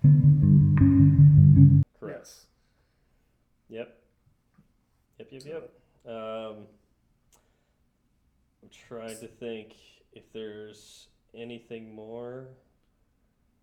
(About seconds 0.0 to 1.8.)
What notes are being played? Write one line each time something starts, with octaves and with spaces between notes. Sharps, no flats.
D3 B3
D3
G2
G2
G2 C#4
D3
D3
G2
C#3 C#4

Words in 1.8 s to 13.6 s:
Correct. Yes. Yep. Yep, yep, yep. Um, I'm trying to think if there's anything more.